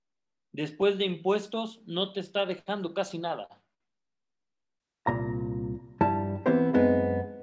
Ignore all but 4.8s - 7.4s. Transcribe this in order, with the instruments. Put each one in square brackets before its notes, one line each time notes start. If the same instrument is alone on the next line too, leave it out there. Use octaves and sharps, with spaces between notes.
[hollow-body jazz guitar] C2 A#2 A#5
G2 F3 G3 E4 A5
E3 B3 C4 E4 G4 C5
F#2 G#3 B3 C4 D#4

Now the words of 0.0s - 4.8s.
después de impuestos, no te está dejando casi nada.